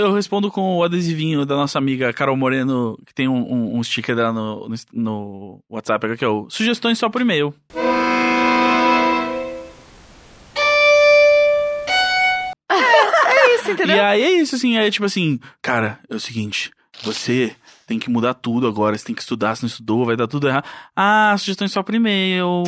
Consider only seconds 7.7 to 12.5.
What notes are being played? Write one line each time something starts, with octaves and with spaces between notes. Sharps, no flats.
B3 E4 C5
D5
F#5